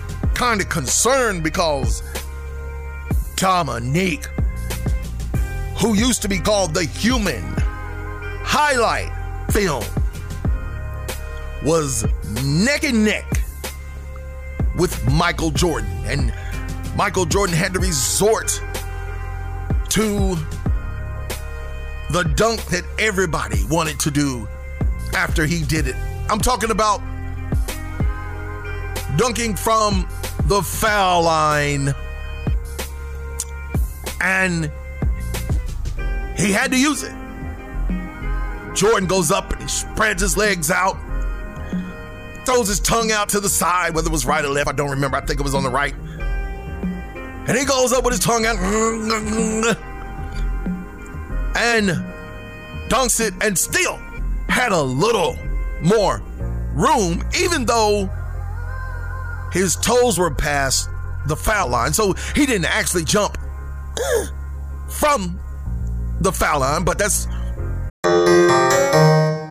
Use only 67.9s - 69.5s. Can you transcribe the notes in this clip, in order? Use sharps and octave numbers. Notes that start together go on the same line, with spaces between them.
F2
F3
C3
C#4
D#3